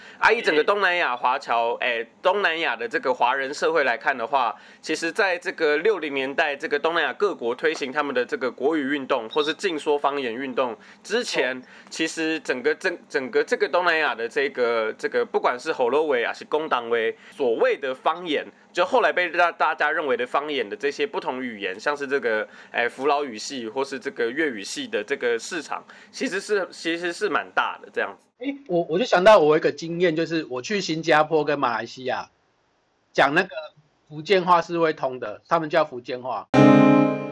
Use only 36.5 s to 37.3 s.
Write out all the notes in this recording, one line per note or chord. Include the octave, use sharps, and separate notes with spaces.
D3 G#3 C4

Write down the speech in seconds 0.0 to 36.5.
啊，以整个东南亚华侨诶东南亚的这个华人社会来看的话，其实在这个六零年代，这个东南亚各国推行他们的这个国语运动或是禁说方言运动之前，其实整个整整个这个东南亚的这个这个不管是吼喽。为啊是公党为所谓的方言，就后来被大大家认为的方言的这些不同语言，像是这个哎福佬语系或是这个粤语系的这个市场，其实是其实是蛮大的这样子。诶，我我就想到我一个经验，就是我去新加坡跟马来西亚讲那个福建话是会通的，他们叫福建话。